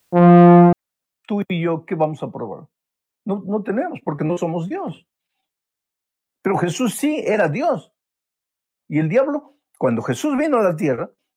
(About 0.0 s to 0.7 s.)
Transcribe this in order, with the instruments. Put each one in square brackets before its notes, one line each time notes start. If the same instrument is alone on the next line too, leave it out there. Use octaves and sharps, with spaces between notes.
[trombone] F3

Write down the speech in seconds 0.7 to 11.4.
Tú y yo, ¿qué vamos a probar? No, no tenemos, porque no somos Dios. Pero Jesús sí era Dios. Y el diablo, cuando Jesús vino a la tierra,